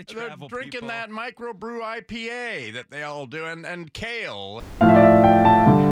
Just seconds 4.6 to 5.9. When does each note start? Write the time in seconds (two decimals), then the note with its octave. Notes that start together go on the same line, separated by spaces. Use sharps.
4.81 A2 F3 F5
4.89 E5
4.96 D5
5.03 E5
5.24 G5
5.45 A5
5.66 D3 G3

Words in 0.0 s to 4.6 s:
to travel. They're drinking people. that microbrew IPA that they all do, and, and kale